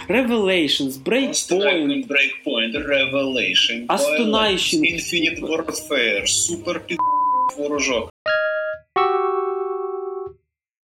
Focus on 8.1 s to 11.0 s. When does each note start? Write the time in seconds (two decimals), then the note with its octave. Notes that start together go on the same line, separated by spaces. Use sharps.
8.26 D#5 F6 G#6
8.96 F#4 G4 C#6 E6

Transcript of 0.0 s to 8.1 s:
Revelations, Breakpoint. Breakpoint, Revelation, Astonishing. Infinite Warfare, Super під ворожок.